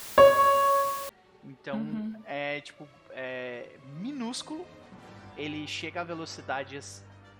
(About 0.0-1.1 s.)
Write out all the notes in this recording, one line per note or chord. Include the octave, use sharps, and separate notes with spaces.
C#5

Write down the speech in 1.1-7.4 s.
Então uhum. é tipo é minúsculo. Ele chega a velocidades